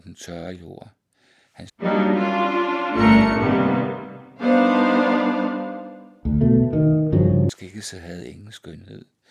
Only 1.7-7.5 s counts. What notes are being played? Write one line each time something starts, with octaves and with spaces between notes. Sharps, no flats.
F#3 G3 A#3 D4 D#4
C#4 D4 F4
G1 A3 C#4 D4 A#4 C#7
C3 D#3 G3 A#3 B3
G3 B3 D4 D#4 C5 F5
D2
B2 A3
D#3
G2 C#3 F3 F#3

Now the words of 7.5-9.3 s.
skikkelse havde ingen skønhed.